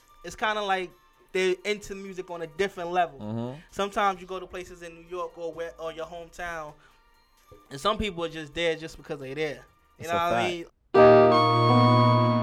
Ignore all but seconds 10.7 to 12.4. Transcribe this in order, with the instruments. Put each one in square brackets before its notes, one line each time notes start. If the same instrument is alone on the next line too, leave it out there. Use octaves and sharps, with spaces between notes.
[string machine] A#2 [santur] A#3 D#4 [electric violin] G4
[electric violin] C#6
[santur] B3